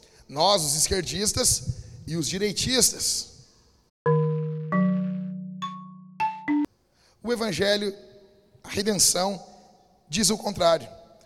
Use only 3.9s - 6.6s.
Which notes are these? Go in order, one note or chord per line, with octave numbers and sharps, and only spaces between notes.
D#3
F#3
C#6
A5
D4